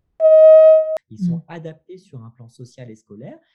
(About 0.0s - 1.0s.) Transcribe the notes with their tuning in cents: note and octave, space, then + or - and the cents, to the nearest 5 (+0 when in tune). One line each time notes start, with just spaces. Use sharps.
D#5 +25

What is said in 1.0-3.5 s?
Ils sont adaptés sur un plan social et scolaire.